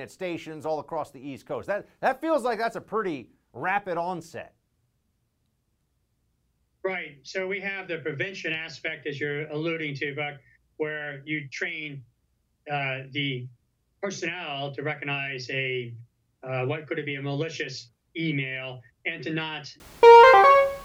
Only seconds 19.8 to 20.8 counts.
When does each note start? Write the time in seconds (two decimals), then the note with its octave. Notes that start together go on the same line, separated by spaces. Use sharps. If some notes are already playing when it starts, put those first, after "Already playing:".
20.03 A#4
20.13 A#4
20.23 C5
20.34 G4
20.44 C#5